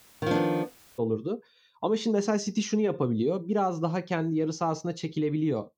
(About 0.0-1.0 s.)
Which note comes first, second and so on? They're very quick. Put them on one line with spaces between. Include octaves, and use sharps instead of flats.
D#3 F3 D4 B3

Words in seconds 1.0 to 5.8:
olurdu. Ama şimdi mesela City şunu yapabiliyor. Biraz daha kendi yarı sahasına çekilebiliyor